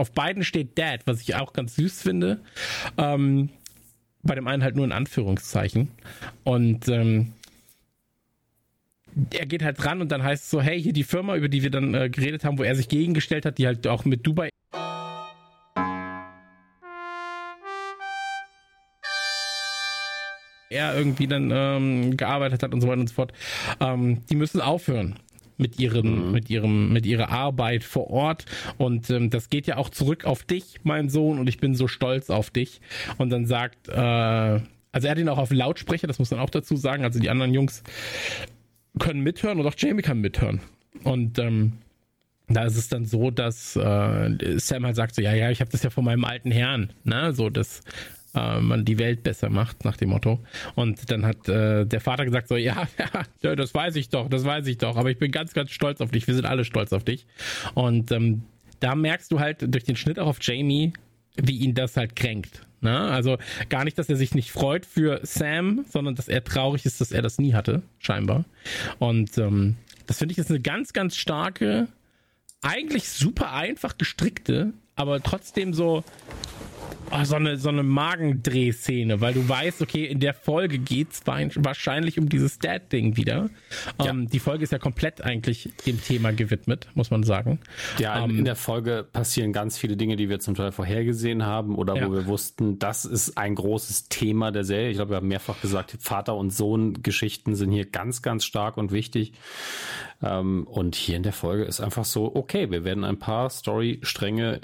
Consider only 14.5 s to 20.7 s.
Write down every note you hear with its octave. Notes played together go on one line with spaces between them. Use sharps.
E3 E4 F#4 C#5 D#5 A5
F#2
F4
G4
G5
D5 G5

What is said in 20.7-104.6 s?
Air irgendwie dann ähm, gearbeitet hat und so weiter und so fort, ähm, die müssen aufhören mit ihren, mit ihrem, mit ihrer Arbeit vor Ort. Und ähm, das geht ja auch zurück auf dich, mein Sohn, und ich bin so stolz auf dich. Und dann sagt, äh, also er hat ihn auch auf Lautsprecher, das muss man auch dazu sagen. Also die anderen Jungs können mithören und auch Jamie kann mithören. Und ähm, da ist es dann so, dass äh, Sam halt sagt so, ja, ja, ich habe das ja von meinem alten Herrn, ne, so dass äh, man die Welt besser macht nach dem Motto. Und dann hat äh, der Vater gesagt so, ja, ja, das weiß ich doch, das weiß ich doch, aber ich bin ganz, ganz stolz auf dich. Wir sind alle stolz auf dich. Und ähm, da merkst du halt durch den Schnitt auch auf Jamie, wie ihn das halt kränkt. Ne? Also gar nicht, dass er sich nicht freut für Sam, sondern dass er traurig ist, dass er das nie hatte, scheinbar. Und ähm, das finde ich ist eine ganz, ganz starke, eigentlich super einfach gestrickte, aber trotzdem so oh, so eine so eine Magendrehszene, weil du weißt, okay, in der Folge geht's wahrscheinlich um dieses Dad-Ding wieder. Ähm, die Folge ist ja komplett eigentlich dem Thema gewidmet, muss man sagen. Ja, in, Ähm, in der Folge passieren ganz viele Dinge, die wir zum Teil vorhergesehen haben oder Ja. wo wir wussten, das ist ein großes Thema der Serie. Ich glaube, wir haben mehrfach gesagt, Vater- und Sohn-Geschichten sind hier ganz, ganz stark und wichtig. Ähm, und hier in der Folge ist einfach so, okay, wir werden ein paar Storystränge